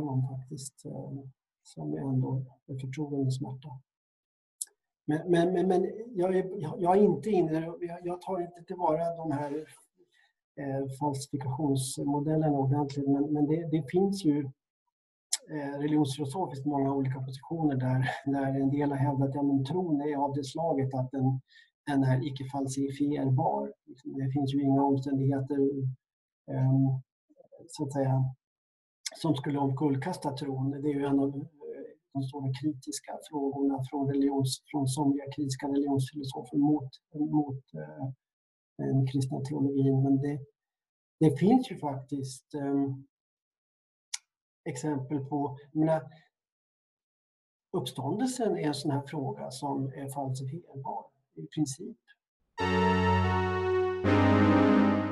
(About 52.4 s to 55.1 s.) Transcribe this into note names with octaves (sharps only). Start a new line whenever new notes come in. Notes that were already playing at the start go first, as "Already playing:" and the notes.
F#2 A4 A#5
F#4
G2 G#3 C4 D4 D#4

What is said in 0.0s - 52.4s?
om faktiskt, som ändå är förtrogen med smärta. Men, men, men, men jag, är, jag är inte inne, jag tar inte tillvara de här eh, falsifikationsmodellerna ordentligt, men, men det, det finns ju eh, religionsfilosofiskt många olika positioner där, där en del har hävdat att ja, tron är av det slaget att den, den är icke falsifierbar. Det finns ju inga omständigheter eh, så att säga, som skulle omkullkasta tron. Det är ju en av de stora kritiska frågorna från, religions, från somliga kritiska religionsfilosofer mot, mot eh, den kristna teologin. Men det, det finns ju faktiskt eh, exempel på, menar, uppståndelsen är en sån här fråga som är falsifierbar i princip.